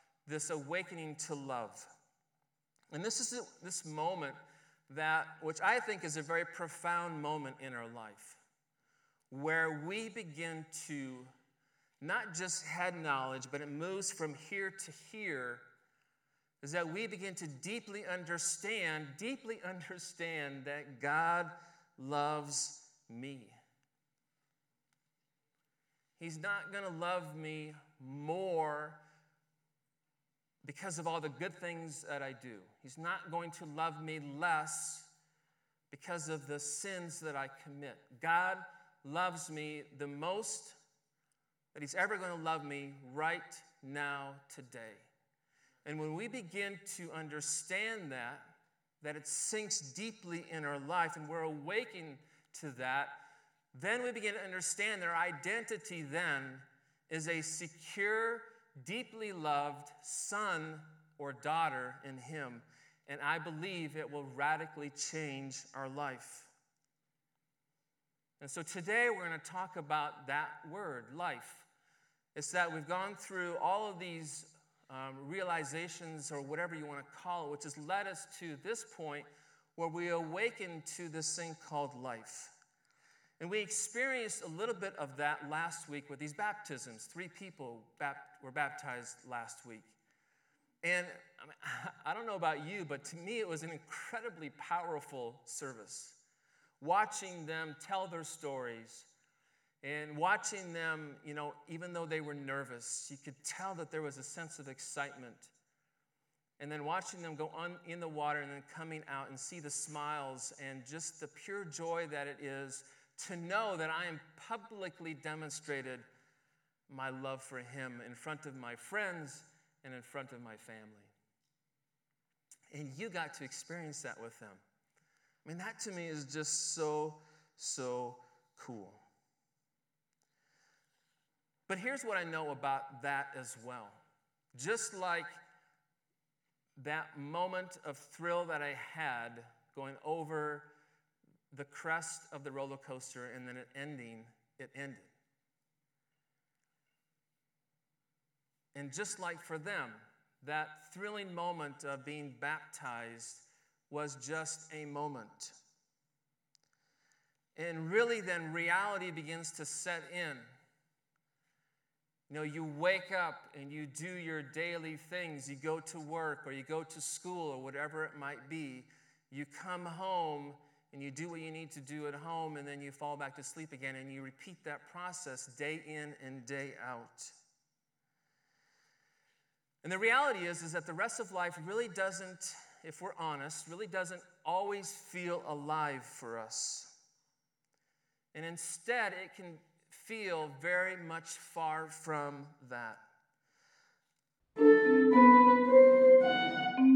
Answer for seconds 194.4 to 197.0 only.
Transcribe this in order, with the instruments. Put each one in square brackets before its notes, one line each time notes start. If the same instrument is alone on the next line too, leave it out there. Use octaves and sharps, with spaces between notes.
[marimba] D4 [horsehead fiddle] A4
[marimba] C4
[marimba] B3 [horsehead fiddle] B4
[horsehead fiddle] C5
F#5
[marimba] C4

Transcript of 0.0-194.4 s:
this awakening to love. And this is this moment that, which I think is a very profound moment in our life, where we begin to not just head knowledge, but it moves from here to here, is that we begin to deeply understand, deeply understand that God loves me. He's not going to love me more because of all the good things that I do. He's not going to love me less because of the sins that I commit. God loves me the most that He's ever going to love me right now, today. And when we begin to understand that, that it sinks deeply in our life and we're awakened to that, then we begin to understand their identity then is a secure, deeply loved son or daughter in Him. And I believe it will radically change our life. And so today we're going to talk about that word, life. It's that we've gone through all of these um, realizations or whatever you want to call it, which has led us to this point where we awaken to this thing called life. And we experienced a little bit of that last week with these baptisms. Three people were baptized last week. And I, mean, I don't know about you, but to me, it was an incredibly powerful service. Watching them tell their stories and watching them, you know, even though they were nervous, you could tell that there was a sense of excitement. And then watching them go on in the water and then coming out and see the smiles and just the pure joy that it is to know that I am publicly demonstrated my love for Him in front of my friends and in front of my family. And you got to experience that with them. I mean, that to me is just so, so cool. But here's what I know about that as well. Just like that moment of thrill that I had going over the crest of the roller coaster and then it ending, it ended. And just like for them, that thrilling moment of being baptized was just a moment. And really, then reality begins to set in. You know, you wake up and you do your daily things. You go to work or you go to school or whatever it might be. You come home and you do what you need to do at home and then you fall back to sleep again and you repeat that process day in and day out. And the reality is is that the rest of life really doesn't if we're honest really doesn't always feel alive for us. And instead it can feel very much far from that.